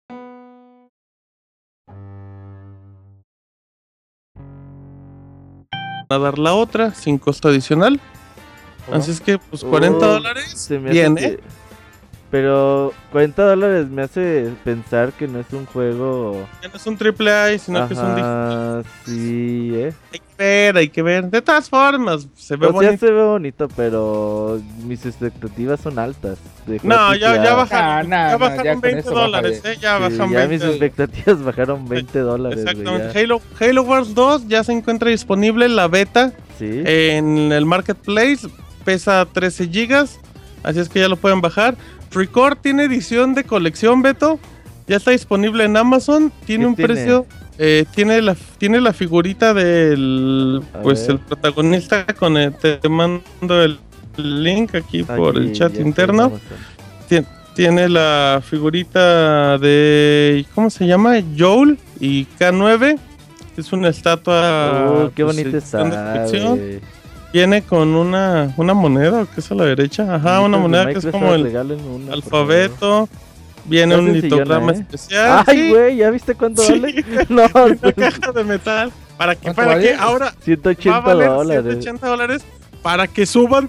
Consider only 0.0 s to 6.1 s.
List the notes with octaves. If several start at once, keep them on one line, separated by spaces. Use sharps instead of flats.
B3
G2
F#1 C#3
A#2 D3 F3 G5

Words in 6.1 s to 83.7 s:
a dar la otra sin costo adicional. Así es que, pues 40 dólares. Bien, ¿eh? Pero 40 dólares me hace pensar que no es un juego. no es un triple A, sino que es un. Sí, eh. Hay que ver, hay que ver. De todas formas, se ve bonito. se ve bonito, pero mis expectativas son altas. no, ya, ya, bajaron, ya bajaron 20 dólares, eh. Ya bajaron ya mis expectativas bajaron 20 dólares. Exactamente. Halo, Halo Wars 2 ya se encuentra disponible en la beta. Sí. En el marketplace. Pesa 13 gigas. Así es que ya lo pueden bajar. Record tiene edición de colección, Beto. Ya está disponible en Amazon. Tiene un precio. Eh, tiene la tiene la figurita del pues el protagonista con el, te mando el link aquí, por el chat interno. Tiene, la figurita de ¿cómo se llama? Joel y K9. Es una estatua. Oh, qué pues, bonita está. Viene con una, una moneda, que es a la derecha. Ajá, una moneda que es como el alfabeto. Viene un litograma ¿eh? especial. Ay, güey, ¿ya viste cuánto vale? no, una caja de metal. ¿Para que ¿Para qué? Ahora 180 dólares. 180 dólares para que suban